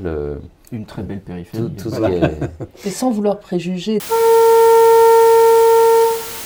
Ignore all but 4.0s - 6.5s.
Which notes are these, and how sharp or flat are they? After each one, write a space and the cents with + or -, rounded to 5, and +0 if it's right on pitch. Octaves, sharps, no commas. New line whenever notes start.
A#4 -35